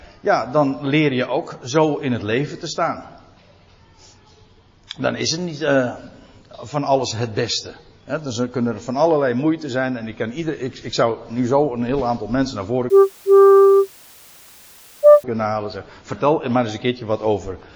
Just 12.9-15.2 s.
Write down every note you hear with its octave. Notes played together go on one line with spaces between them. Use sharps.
G4
G4
D5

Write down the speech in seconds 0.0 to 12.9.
ja, dan leer je ook zo in het leven te staan dan is het niet uh, van alles het beste. He, er kunnen van allerlei moeite zijn. En ik, kan ieder, ik, ik zou nu zo een heel aantal mensen naar voren